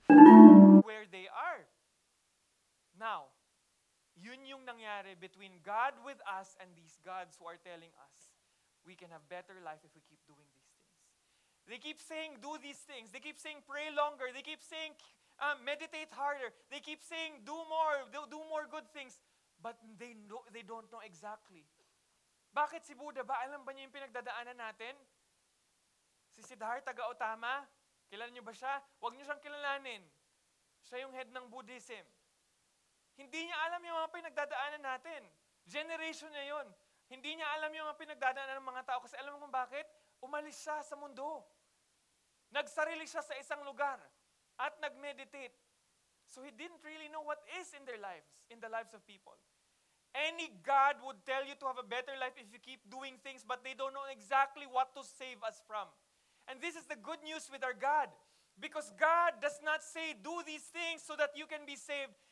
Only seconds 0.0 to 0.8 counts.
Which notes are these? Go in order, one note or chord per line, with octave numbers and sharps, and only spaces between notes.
D4
D#4
A3 F4
G3